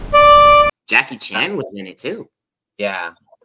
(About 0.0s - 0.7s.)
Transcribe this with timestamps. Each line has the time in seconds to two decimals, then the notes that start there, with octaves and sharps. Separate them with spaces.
0.13 D5